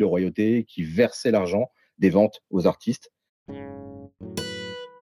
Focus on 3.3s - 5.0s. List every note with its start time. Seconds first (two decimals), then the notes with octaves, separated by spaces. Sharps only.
3.48 F#1 G#2 C#3
4.21 F#2 A2 F#3
4.37 B4